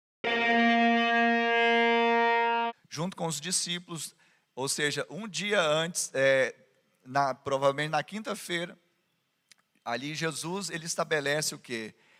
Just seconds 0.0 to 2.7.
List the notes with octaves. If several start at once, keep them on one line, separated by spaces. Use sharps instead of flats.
A#4 F5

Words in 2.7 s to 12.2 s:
junto com os discípulos, ou seja, um dia antes, é, na, provavelmente na quinta-feira, ali Jesus, ele estabelece o que?